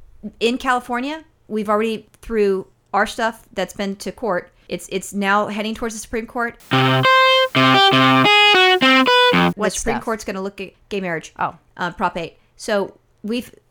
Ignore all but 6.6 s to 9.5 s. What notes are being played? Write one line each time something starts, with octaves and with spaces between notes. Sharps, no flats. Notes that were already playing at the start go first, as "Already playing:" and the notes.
C3
C5
C3
G4
C3
G#4
F#4
C4
B4
F2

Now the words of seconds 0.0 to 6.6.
in California, we've already through our stuff that's been to court. It's it's now heading towards the Supreme Court.